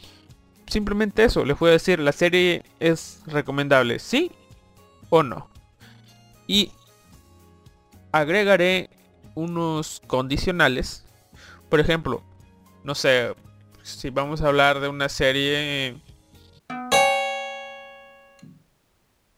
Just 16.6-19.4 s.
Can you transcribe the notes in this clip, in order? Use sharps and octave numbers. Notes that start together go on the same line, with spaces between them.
B3
A#3 C#5 G5 G#5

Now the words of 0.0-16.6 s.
simplemente eso, les voy a decir, la serie es recomendable, sí o no. Y agregaré unos condicionales. Por ejemplo, no sé, si vamos a hablar de una serie,